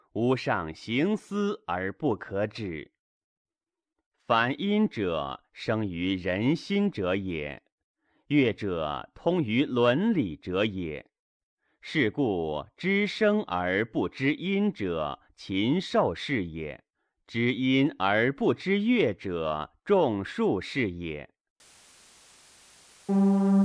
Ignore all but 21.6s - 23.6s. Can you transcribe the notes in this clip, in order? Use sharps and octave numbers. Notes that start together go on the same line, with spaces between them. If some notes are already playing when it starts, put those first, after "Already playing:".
G3